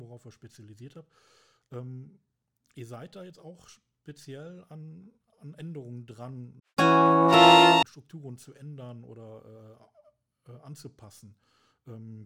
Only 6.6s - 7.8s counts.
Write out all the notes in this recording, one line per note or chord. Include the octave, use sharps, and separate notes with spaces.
E3 C#4 F#4 G#5
F4 A#4 E5 A5 A#5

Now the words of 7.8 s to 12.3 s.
Strukturen zu ändern oder äh, äh, anzupassen. Ähm,